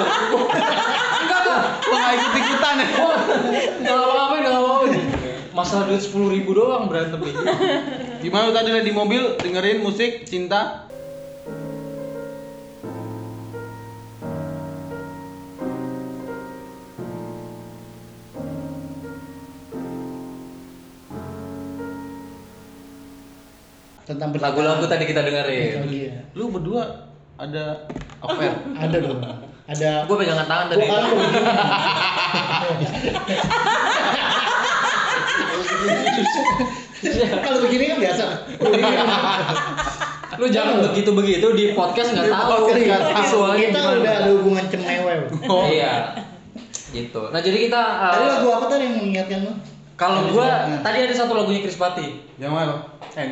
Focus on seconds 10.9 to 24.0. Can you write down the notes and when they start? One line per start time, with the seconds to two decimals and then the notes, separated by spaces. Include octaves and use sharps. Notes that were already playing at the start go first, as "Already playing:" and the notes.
Already playing: C3 D#3 C5 C#5
11.46 D#3 A3 C#4 A#4
11.63 C5
11.81 C#5
11.98 C5
12.15 A#4
12.83 A2 F3 C4 D#4 A4
13.53 A#4
14.22 F#2 D#3 A#3 C#4
14.91 A#4
15.59 C3 F#3 C4 D#4 C5
16.20 C5
16.28 A#4
16.98 A#2 F3 A3 D#4
18.34 F2 D#3 A#3 C#4 C5
19.03 A#4
19.72 C3 F3 C4 D#4 A4
21.10 F#2 C#3 A3
21.78 A#4